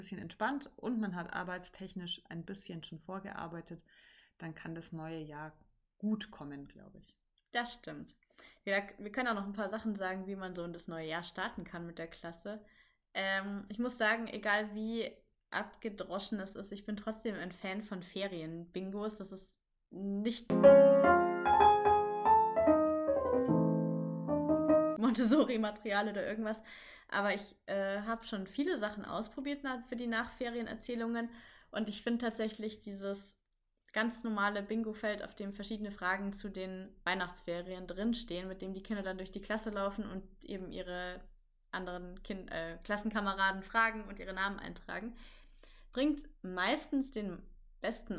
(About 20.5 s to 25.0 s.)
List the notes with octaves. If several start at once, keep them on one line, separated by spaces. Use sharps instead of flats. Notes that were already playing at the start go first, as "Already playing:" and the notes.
Already playing: F3 G#3 C4
C#4 C#5
F4 F5
G#5
A5
G#4 G#5
G#4 G#5
A4 A5
E5
D#4 D#5
C#5
C5
B4
C4 C5
E3 A3 C4 D#4
D4 D5
D#4 D#5
D#4 D#5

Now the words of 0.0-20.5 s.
bisschen entspannt und man hat arbeitstechnisch ein bisschen schon vorgearbeitet. Dann kann das neue Jahr gut kommen, glaube ich. Das stimmt. Ja, wir können auch noch ein paar Sachen sagen, wie man so in das neue Jahr starten kann mit der Klasse. Ähm, ich muss sagen, egal wie abgedroschen es ist, ich bin trotzdem ein Fan von Ferien-Bingos. Das ist nicht